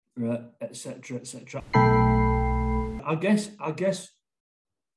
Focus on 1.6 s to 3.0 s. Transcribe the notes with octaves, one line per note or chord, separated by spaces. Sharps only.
B1 A3 A4 G5 B5 C7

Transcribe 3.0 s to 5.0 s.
Et I guess I guess